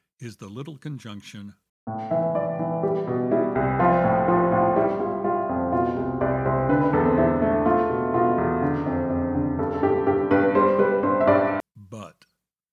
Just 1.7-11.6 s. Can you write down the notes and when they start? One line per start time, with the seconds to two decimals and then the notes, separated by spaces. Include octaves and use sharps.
1.87 A2
2.11 E3 E5
2.35 E3 D5
2.59 E3
2.83 G3 G4
3.07 B2
3.31 G3 E4
3.55 C2
3.79 F3 F4
4.04 A2
4.28 F3 F4
4.52 A2 F4
4.76 G3 E4
5.00 G3 F4
5.24 G3 F4
5.49 F2
5.72 B2 F4
5.96 C2
6.21 C2 D5
6.45 C2 C5
6.69 D3 B4
6.81 B4
6.93 E2 A4
7.06 C4
7.18 E2 E4
7.42 A3
7.66 A3 F4
7.90 B2
8.14 B2 F4
8.38 E2
8.62 D3
8.86 F2
9.10 F2
9.35 D3
9.59 G2 A4
9.73 A4
9.83 G2 G4
10.07 G2 G4
10.31 G2 B4
10.55 G3 C5
10.79 G3 B4
11.03 G2 C5
11.20 E5
11.27 G2 D5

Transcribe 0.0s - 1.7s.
is the little conjunction